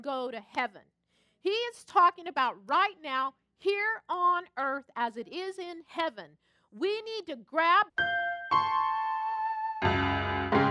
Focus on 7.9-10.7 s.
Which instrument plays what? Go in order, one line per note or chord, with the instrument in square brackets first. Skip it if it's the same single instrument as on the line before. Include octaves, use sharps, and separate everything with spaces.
[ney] F5 [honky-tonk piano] G6
[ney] A5 [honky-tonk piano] C6 C#6
[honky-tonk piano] C#2 F#2
[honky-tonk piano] G#2 C#3 [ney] G5